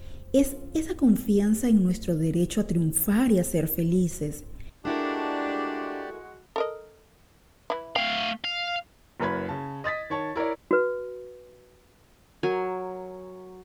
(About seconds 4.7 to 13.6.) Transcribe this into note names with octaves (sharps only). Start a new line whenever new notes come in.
G#3 A3 D4 E4 F#4 G4 A#4 D5
A4 A#4 D#5
E3 E4
A3 F5 G5
F5
F#1 F#2 B4 B5 G#6
C#3 A5
D#5 D#6 A6 B6
D#3 C#5 A5
E4 A#4 C#5 D5
F#4 B4
F#3 A#4 G#5